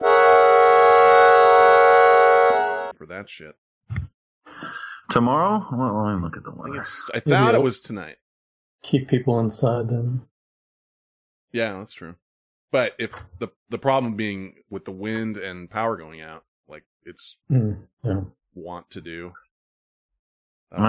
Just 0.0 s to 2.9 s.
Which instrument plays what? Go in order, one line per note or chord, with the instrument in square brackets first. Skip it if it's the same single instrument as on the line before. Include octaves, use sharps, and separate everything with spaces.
[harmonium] G#4 A#4 C#5 E5 F#5